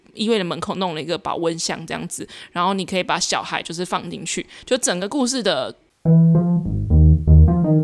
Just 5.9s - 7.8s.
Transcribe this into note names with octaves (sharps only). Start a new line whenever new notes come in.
E3
F3
G#1
D#2
D#2
F3
D#3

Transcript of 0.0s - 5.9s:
医院的门口弄了一个保温箱这样子，然后你可以把小孩就是放进去，就整个故事的。